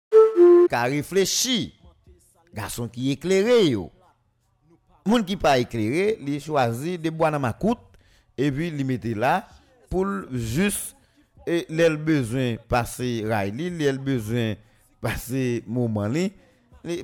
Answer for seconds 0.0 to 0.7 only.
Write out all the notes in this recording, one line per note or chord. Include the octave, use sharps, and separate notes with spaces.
A4
F4